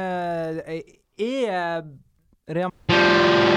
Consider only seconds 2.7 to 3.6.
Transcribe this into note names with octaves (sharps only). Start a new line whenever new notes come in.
F3 G3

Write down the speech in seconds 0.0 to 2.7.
eh, Er Real